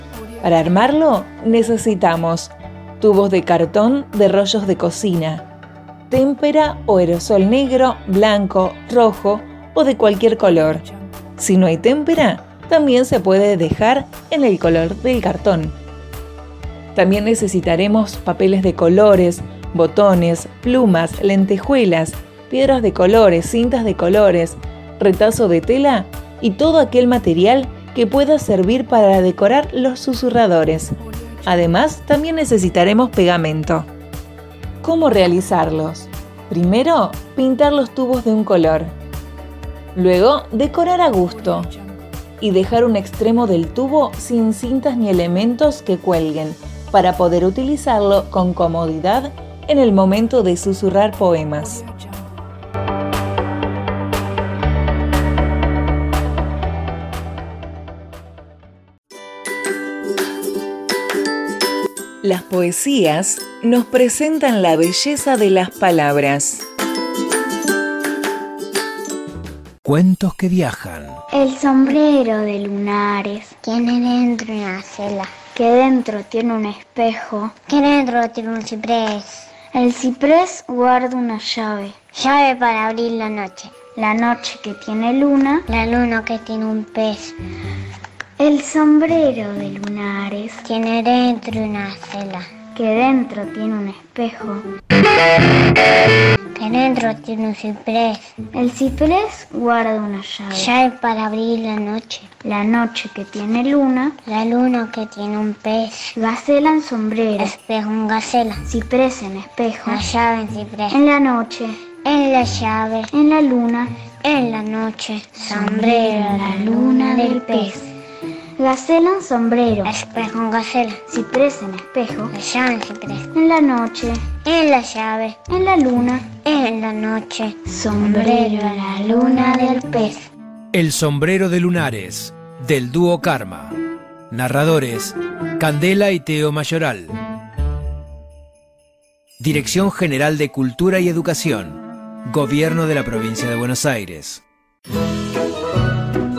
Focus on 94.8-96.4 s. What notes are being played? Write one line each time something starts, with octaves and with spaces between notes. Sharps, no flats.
D3 G3 B4
G4 A4 G#5
B4 E5 G#5
E2 C3 F4
A4 C#5 E5 F#5
A#2 A4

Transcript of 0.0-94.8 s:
Para armarlo necesitamos tubos de cartón de rollos de cocina, témpera o aerosol negro, blanco, rojo o de cualquier color. Si no hay témpera, también se puede dejar en el color del cartón. También necesitaremos papeles de colores, botones, plumas, lentejuelas, piedras de colores, cintas de colores, retazo de tela y todo aquel material que pueda servir para decorar los susurradores. Además, también necesitaremos pegamento. ¿Cómo realizarlos? Primero, pintar los tubos de un color. Luego, decorar a gusto y dejar un extremo del tubo sin cintas ni elementos que cuelguen para poder utilizarlo con comodidad en el momento de susurrar poemas. Las poesías nos presentan la belleza de las palabras. Cuentos que viajan. El sombrero de lunares. Tiene dentro una cela. Que dentro tiene un espejo. Que dentro tiene un ciprés. El ciprés guarda una llave. Llave para abrir la noche. La noche que tiene luna. La luna que tiene un pez. El sombrero de lunares. Tiene dentro una cela que dentro tiene un espejo,